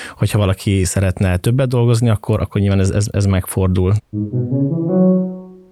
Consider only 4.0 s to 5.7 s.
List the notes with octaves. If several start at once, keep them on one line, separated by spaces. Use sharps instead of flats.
G#2
B2
C#3
E3
E3
F#3